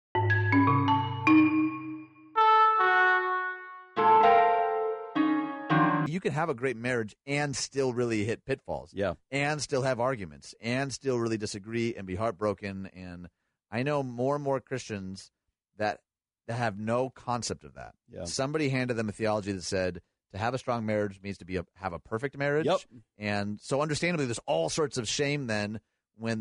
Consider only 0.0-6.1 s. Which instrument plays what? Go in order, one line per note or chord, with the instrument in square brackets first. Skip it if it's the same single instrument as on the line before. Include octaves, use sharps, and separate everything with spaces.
[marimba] G#2
G#6
C#4
C3
A5
D#4
[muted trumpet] A4
F#4
[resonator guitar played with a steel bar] A#2 G#3 A4
A4 A#4 C5 F5 G5
C#4 D#4
D#3 F3 F#3 C4 D4